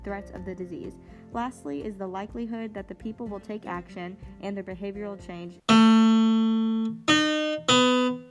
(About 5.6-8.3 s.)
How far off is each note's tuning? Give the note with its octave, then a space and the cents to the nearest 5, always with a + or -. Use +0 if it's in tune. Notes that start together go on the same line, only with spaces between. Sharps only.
A3 +25
D#4 -30
B3 +25